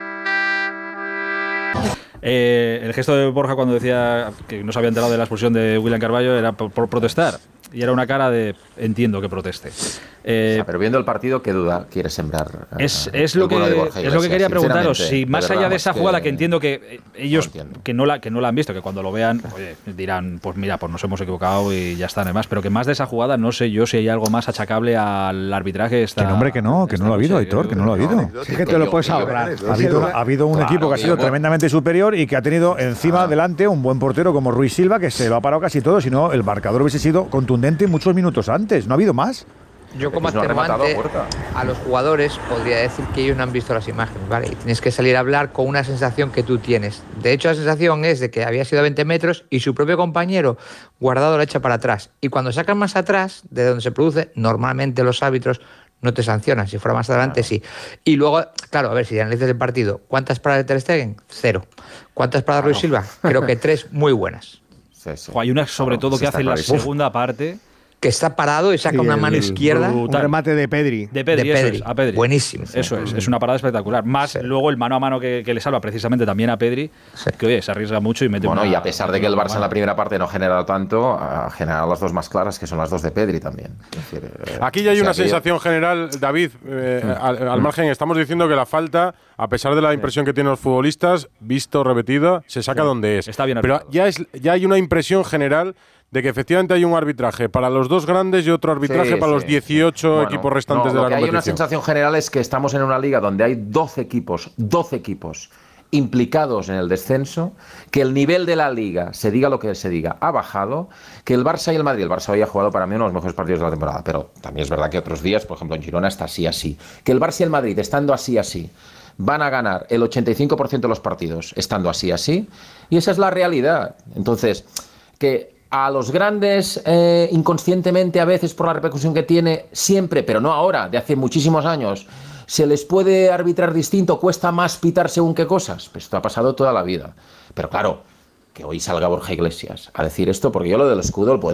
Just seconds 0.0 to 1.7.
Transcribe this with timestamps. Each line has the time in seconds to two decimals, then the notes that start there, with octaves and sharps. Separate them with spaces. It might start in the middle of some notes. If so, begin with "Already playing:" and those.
Already playing: G3 E4
0.26 G4
0.93 G3 E4 G4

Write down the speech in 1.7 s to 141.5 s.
Eh, el gesto de Borja cuando decía que no se había enterado de la expulsión de William Carballo era por protestar y era una cara de entiendo que proteste. Eh, pero viendo el partido, ¿qué duda quiere sembrar? Eh, es, es lo, que, es lo que quería preguntaros. Si más allá de esa jugada que, entiendo que eh, ellos que, no la, que no la han visto, que cuando lo vean dirán, pues mira, pues nos hemos equivocado y ya está, además. Pero que más de esa jugada, no sé yo si hay algo más achacable al arbitraje. Esta, que nombre que no, que no lo ha habido, Aitor, que no lo ha habido. Sí que te lo puedes ahorrar. Ha habido, un equipo que ha sido tremendamente superior y que ha tenido encima, adelante, un buen portero como Ruiz Silva, que se lo ha parado casi todo, si no, el marcador hubiese sido contundente muchos minutos antes, ¿no ha habido más? Yo como atenuante a los jugadores podría decir que ellos no han visto las imágenes, ¿vale? Y tienes que salir a hablar con una sensación que tú tienes. De hecho, la sensación es de que había sido a 20 metros y su propio compañero guardado la echa para atrás. Y cuando sacan más atrás, de donde se produce, normalmente los árbitros no te sancionan. Si fuera más adelante, sí. Y luego, claro, a ver, si analizas el partido, ¿cuántas paradas de Ter Stegen? Cero. ¿Cuántas paradas de Ruiz Silva? Creo que tres muy buenas. hay una sobre todo que hace en la segunda parte que está parado y saca una mano izquierda. Un remate de Pedri. De Pedri, Eso es, a Pedri. Buenísimo. Eso es, es una parada espectacular. Más luego el mano a mano que, le salva precisamente también a Pedri, que oye, se arriesga mucho y mete Bueno, y a pesar de que el Barça en la primera parte no genera tanto, ha generado las dos más claras, que son las dos de Pedri también. Eh, Aquí ya hay una sensación general, David, eh, mm. al, margen, estamos diciendo que la falta, a pesar de la impresión que tienen los futbolistas, visto, repetido, se saca donde es. Está bien Pero ya, es, ya hay una impresión general de que efectivamente hay un arbitraje para los dos grandes y otro arbitraje para los 18 equipos restantes de la competición. Hay una sensación general es que estamos en una liga donde hay 12 equipos, 12 equipos implicados en el descenso, que el nivel de la liga, se diga lo que se diga, ha bajado, que el Barça y el Madrid, el Barça hoy ha jugado para mí uno de los mejores partidos de la temporada, pero también es verdad que otros días, por ejemplo en Girona está así así, que el Barça y el Madrid estando así así, van a ganar el 85% de los partidos estando así así, y esa es la realidad. Entonces, que a los grandes eh, inconscientemente a veces por la repercusión que tiene siempre, pero no ahora, de hace muchísimos años, se les puede arbitrar distinto, cuesta más pitar según qué cosas. Pues esto ha pasado toda la vida. Pero claro, que hoy salga Borja Iglesias a decir esto, porque yo lo del escudo lo puedo